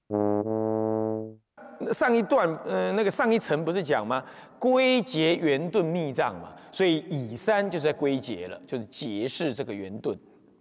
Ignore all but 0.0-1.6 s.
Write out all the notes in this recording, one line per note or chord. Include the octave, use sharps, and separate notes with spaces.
G#2
A2